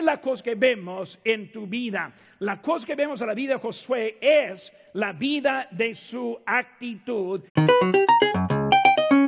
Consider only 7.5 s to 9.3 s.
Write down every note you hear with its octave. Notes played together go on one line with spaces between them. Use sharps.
D#3
B4
F#3
G4
A#5
G#4
F#2
C#2
G5
G5
D#5
C#4